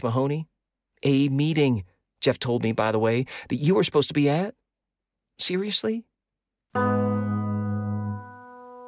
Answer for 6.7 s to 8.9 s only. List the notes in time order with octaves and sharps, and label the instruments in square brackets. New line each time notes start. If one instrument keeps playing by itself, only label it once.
[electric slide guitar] G#2 [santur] B3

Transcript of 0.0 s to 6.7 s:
Mahoney? A meeting, Jeff told me, by the way, that you were supposed to be at? Seriously?